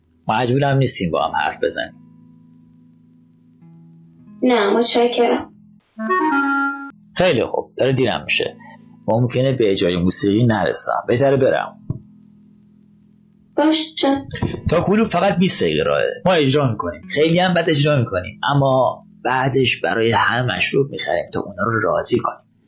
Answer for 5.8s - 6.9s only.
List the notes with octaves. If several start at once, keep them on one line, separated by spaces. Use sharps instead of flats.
A3
F#4
D#4
C#4
C#4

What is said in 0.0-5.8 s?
مجبورم نیستیم با هم حرف بزنیم. نه متشکرم.